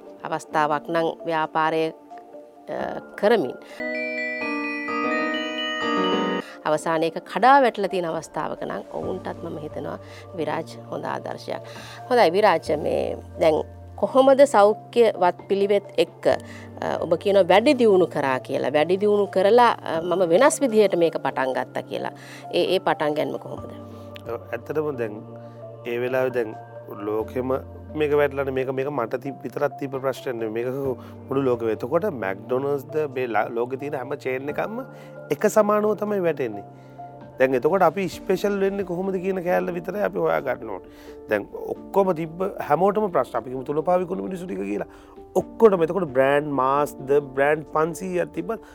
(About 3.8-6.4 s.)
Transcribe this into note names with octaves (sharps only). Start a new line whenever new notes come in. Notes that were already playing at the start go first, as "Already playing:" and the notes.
Already playing: B3 D#4 B6
D7
B6
A#3 D4 D#7
D#7
A#3 D4 D#6
B3 D#4
A#6
B3 D#4
F#7
F#7
A#3 D4 D#6
F#3 A#3
F#7
G#3 B3